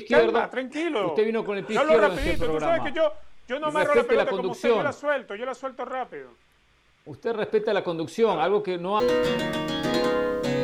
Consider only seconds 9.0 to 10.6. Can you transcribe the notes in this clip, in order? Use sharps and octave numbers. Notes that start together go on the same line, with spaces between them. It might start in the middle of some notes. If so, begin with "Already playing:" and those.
Already playing: B2 B3 F4 B4
D#4
D#3 F#3 A#3 D#4
D#4
D#4
C#4
F3 G#3 B3 D#4
F4
D#4
C#3 F#3 B3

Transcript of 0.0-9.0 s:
izquierdo. tranquilo. Usted vino con el pie izquierdo. rapidito, en este tú sabes que yo, yo no me la pelota como usted, yo la suelto, yo la suelto rápido. Usted respeta la conducción, algo que no